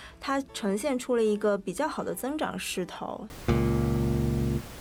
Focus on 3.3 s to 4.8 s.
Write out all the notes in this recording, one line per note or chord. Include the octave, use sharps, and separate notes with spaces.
C#2 A#2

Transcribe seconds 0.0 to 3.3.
它呈现出了一个比较好的增长势头。